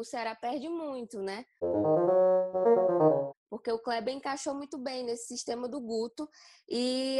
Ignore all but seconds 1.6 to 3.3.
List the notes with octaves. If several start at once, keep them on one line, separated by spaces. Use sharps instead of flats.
F2
G#2
D#3
F3
F#3
F#3
A#3
F#3
F3
D#3
C#3